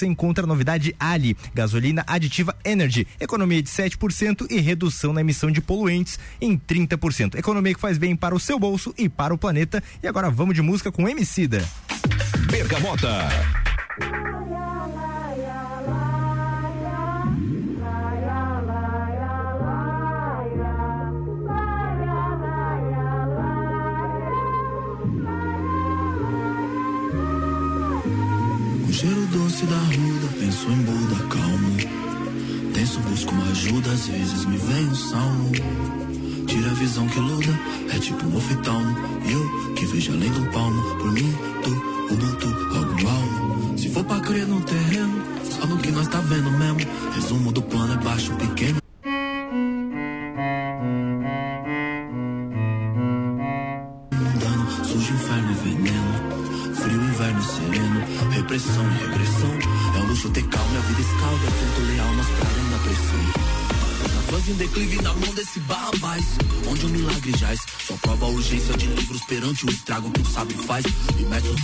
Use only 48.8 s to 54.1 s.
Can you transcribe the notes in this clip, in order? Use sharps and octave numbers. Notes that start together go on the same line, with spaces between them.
C#4
B3
D3
C#3
B2
C#3
D3
B2
A2
B2
C#3